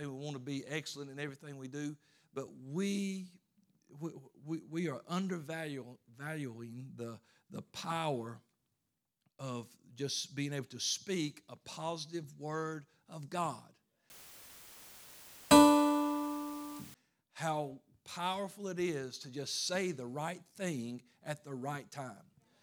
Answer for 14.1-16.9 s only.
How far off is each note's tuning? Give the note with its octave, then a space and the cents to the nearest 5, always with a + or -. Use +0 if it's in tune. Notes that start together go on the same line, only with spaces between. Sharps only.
D4 +0 B4 +0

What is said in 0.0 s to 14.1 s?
We want to be excellent in everything we do. But we, we, we are undervaluing the, the power of just being able to speak a positive word of God.